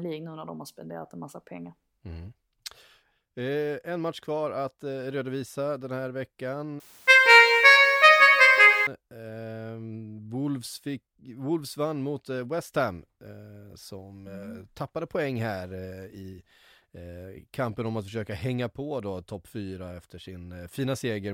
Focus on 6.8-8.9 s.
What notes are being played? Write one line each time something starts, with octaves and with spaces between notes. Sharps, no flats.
C5
A#4
C#5
D#5
C#5
C5
G#4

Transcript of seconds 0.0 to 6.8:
League nu när de har spenderat en massa pengar. Eh, en match kvar att eh, redovisa den här veckan.